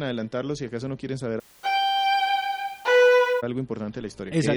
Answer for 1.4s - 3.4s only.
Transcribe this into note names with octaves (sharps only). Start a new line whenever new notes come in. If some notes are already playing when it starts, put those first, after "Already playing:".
G5
B4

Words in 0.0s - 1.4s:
adelantarlo si acaso no quieren saber